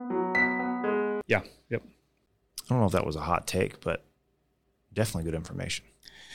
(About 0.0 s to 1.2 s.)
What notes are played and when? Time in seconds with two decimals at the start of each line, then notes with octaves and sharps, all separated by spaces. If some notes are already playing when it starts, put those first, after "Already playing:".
Already playing: B3
0.10 F#3
0.35 B3 B6
0.59 B3
0.84 G#3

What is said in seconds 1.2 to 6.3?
Yeah. Yep. I don't know if that was a hot take, but definitely good information.